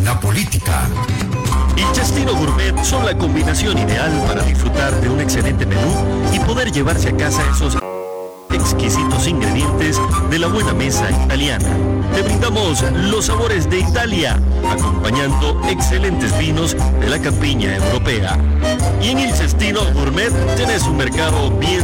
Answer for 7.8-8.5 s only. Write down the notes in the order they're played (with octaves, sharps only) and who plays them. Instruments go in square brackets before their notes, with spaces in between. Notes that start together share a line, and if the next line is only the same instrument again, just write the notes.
[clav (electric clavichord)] F#2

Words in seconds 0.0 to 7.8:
la política. El Chastino Gourmet son la combinación ideal para disfrutar de un excelente menú y poder llevarse a casa esos